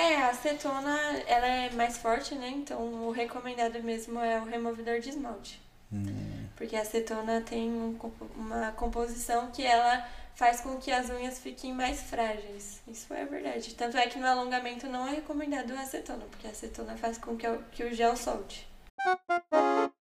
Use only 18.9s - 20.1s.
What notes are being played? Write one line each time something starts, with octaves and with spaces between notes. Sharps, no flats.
G5
F#4 F#5
F4 F5
C#4 D#4 F4 G#4 D#5
A4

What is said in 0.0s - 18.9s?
É, a acetona, ela é mais forte, né? Então o recomendado mesmo é o removedor de esmalte. Hum, Porque a acetona tem um uma composição que ela faz com que as unhas fiquem mais frágeis. Isso é verdade. Tanto é que no alongamento não é recomendado a acetona, porque a acetona faz com que o, que o gel solte.